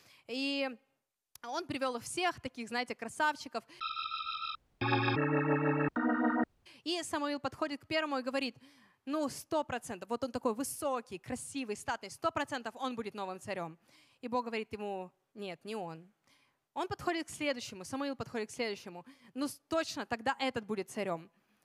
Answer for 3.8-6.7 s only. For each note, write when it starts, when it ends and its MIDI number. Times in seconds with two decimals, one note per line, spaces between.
3.81 4.55 87
3.81 4.55 88
4.81 5.15 46
4.81 5.15 61
4.81 5.15 66
4.81 5.15 80
4.81 5.15 81
4.81 5.15 87
5.16 5.88 50
5.16 5.88 61
5.16 5.88 63
5.16 5.88 69
5.96 6.43 58
5.96 6.43 59
5.96 6.43 63